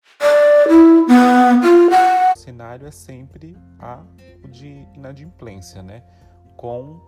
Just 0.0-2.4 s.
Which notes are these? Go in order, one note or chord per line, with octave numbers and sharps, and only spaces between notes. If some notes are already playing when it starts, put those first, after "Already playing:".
D5
E4
B3
F4
F#5